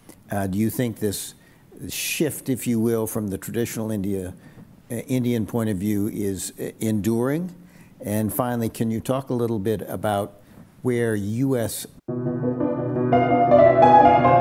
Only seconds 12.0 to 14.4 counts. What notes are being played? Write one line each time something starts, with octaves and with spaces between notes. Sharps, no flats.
B2
B2
B3
D4
B2
B2
B3 F5
D4
B2 D5
E5
B2
B3 G#5
D4
F5
B2
C5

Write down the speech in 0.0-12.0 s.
Uh, do you think this shift, if you will, from the traditional India, uh, Indian point of view is uh, enduring? And finally, can you talk a little bit about where U.S.